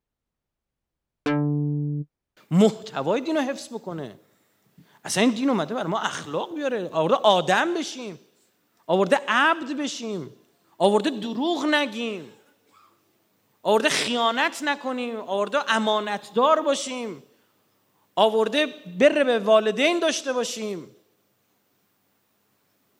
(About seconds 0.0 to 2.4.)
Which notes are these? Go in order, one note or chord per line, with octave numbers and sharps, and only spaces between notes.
D3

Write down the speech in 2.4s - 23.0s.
محتوای دین رو حفظ بکنه. اصلا این دین اومده برای ما اخلاق بیاره. آورده آدم بشیم. آورده عبد بشیم. آورده دروغ نگیم. آورده خیانت نکنیم. آورده امانتدار باشیم. آورده بر به والدین داشته باشیم.